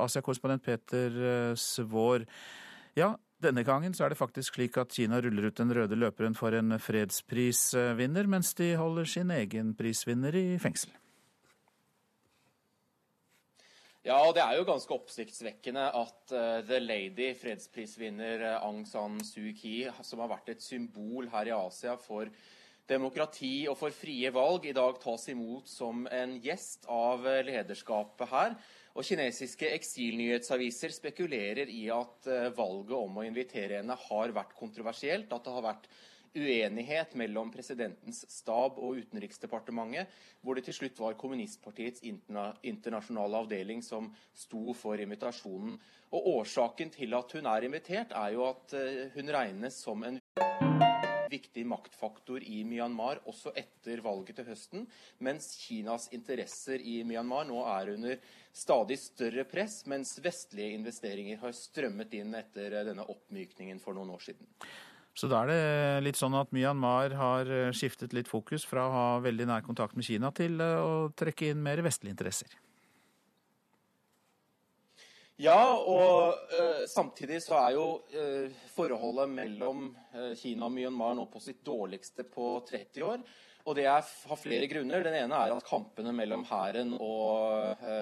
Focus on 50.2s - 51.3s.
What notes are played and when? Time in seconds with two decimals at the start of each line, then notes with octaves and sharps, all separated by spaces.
50.37 C#5 A5
50.61 D#3 C4 D4
50.81 F5 A#5
51.03 D5